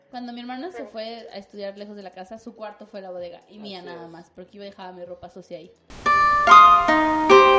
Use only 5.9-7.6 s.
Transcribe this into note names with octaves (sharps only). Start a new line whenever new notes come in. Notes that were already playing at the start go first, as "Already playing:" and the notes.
D5
F5 C6 D#6
D#4
G4 C5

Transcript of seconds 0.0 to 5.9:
cuando mi hermana se fue a estudiar lejos de la casa, su cuarto fue la bodega y mía Así nada es. más, porque yo dejaba mi ropa sucia ahí.